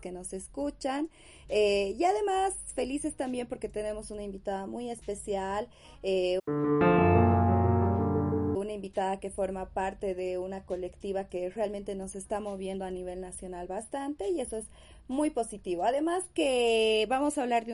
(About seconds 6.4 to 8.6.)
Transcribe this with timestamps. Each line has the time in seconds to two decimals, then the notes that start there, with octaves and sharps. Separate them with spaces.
6.47 D3
6.64 D3
6.81 F3
6.98 F#2
7.15 A#2
7.31 A#2
7.48 F#3
7.64 A#2
7.81 G3
7.98 D3
8.15 D3
8.32 D3